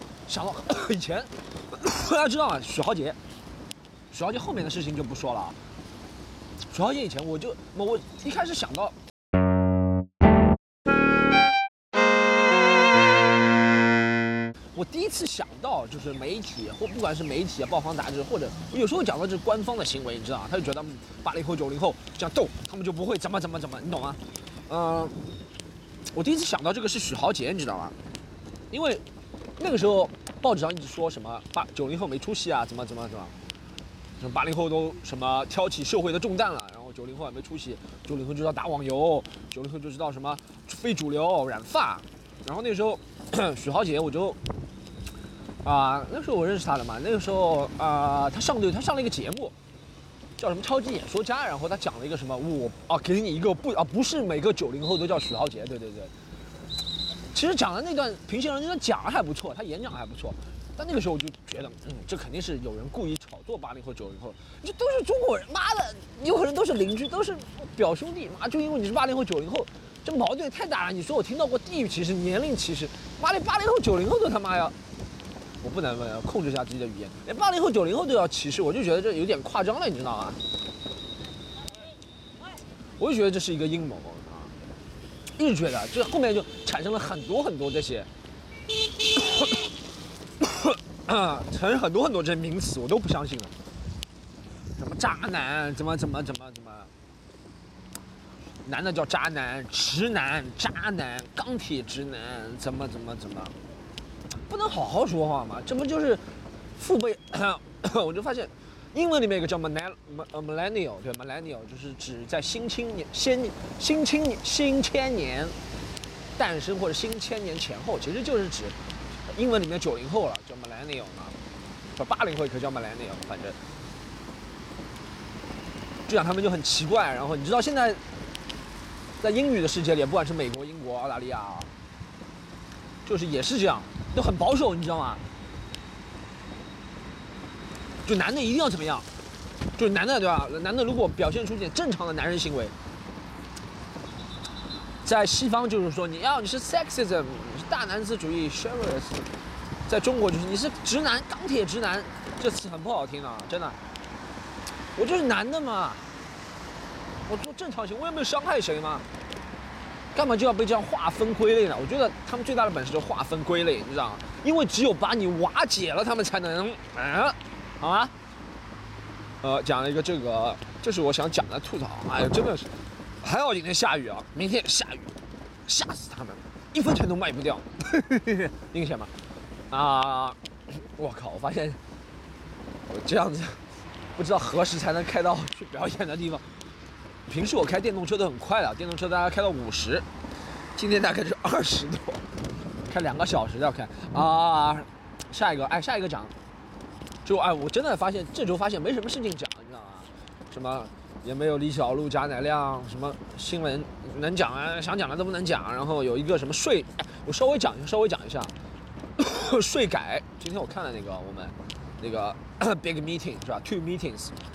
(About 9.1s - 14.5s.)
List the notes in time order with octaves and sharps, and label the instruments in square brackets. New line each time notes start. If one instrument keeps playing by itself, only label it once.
[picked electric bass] F#2
F1 D#2 G3 A3
[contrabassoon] D#1 [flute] C#4
[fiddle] G5
[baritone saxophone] G#3 [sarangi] A#3 [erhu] C5
[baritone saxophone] F#3
A#2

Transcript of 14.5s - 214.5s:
我第一次想到，就是媒体或不管是媒体啊、报刊杂志，或者有时候讲到这是官方的行为，你知道他就觉得八零后、九零后这样斗，他们就不会怎么怎么怎么，你懂吗？嗯，我第一次想到这个是许豪杰，你知道吗？因为那个时候报纸上一直说什么八九零后没出息啊，怎么怎么怎么，什么八零后都什么挑起社会的重担了，然后九零后也没出息，九零后就知道打网游，九零后就知道什么非主流染发，然后那时候许豪杰我就。啊，那时候我认识他的嘛。那个时候啊，他上对，他上了一个节目，叫什么《超级演说家》。然后他讲了一个什么，我啊，给你一个不啊，不是每个九零后都叫许豪杰。对对对。其实讲的那段平行人那段讲的还不错，他演讲还不错。但那个时候我就觉得，嗯，这肯定是有人故意炒作八零后、九零后。这都是中国人，妈的，有可能都是邻居，都是表兄弟。妈，就因为你是八零后、九零后，这矛盾太大了。你说我听到过地域歧视、年龄歧视，妈的，八零后、九零后都他妈要。我不能问，控制一下自己的语言。连八零后、九零后都要歧视，我就觉得这有点夸张了，你知道吗？我就觉得这是一个阴谋啊！一直觉得，这后面就产生了很多很多这些，啊，产生很多很多这些名词，我都不相信了。什么渣男，怎么怎么怎么怎么，男的叫渣男，直男，渣男，钢铁直男，怎么怎么怎么。不能好好说话吗？这不就是父辈？我就发现，英文里面有个叫 millennial，对，millennial 就是指在新青年、先 新青年、新千年诞生或者新千年前后，其实就是指 英文里面九零后了，叫 millennial 嘛，不八零后也可叫 millennial，反正 就讲他们就很奇怪。然后你知道现在在英语的世界里，不管是美国、英国、澳大利亚啊，就是也是这样。都很保守，你知道吗？就男的一定要怎么样？就男的对吧？男的如果表现出点正常的男人行为，在西方就是说你要你是 sexism，你是大男子主义 chivalrous，在中国就是你是直男钢铁直男，这词很不好听啊，真的。我就是男的嘛，我做正常行，我也没有伤害谁嘛？干嘛就要被这样划分归类呢？我觉得他们最大的本事就是划分归类，你知道吗？因为只有把你瓦解了，他们才能，嗯，好吗？呃，讲了一个这个，这是我想讲的吐槽。哎呀，真的是，还好今天下雨啊，明天下雨，吓死他们，一分钱都卖不掉，明显吗？啊，我靠！我发现我这样子，不知道何时才能开到去表演的地方。平时我开电动车都很快的，电动车大概开到五十，今天大概是二十多，开两个小时要开啊。下一个，哎，下一个讲。就哎，我真的发现这周发现没什么事情讲，你知道吗？什么也没有李小璐、贾乃亮，什么新闻能讲啊？想讲的都不能讲。然后有一个什么税，我稍微讲一下，稍微讲一下税改。今天我看了那个我们那个 big meeting 是吧？Two meetings，